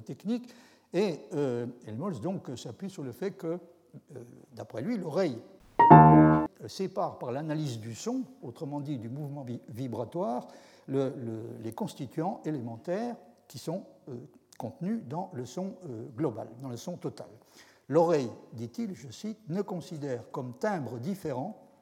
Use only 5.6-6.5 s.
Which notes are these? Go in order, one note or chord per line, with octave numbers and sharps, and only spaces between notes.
A#5
D#2 A5
D#4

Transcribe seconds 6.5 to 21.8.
sépare par l'analyse du son, autrement dit du mouvement vibratoire, les constituants élémentaires qui sont contenus dans le son global, dans le son total. L'oreille, dit-il, je cite, ne considère comme timbre différent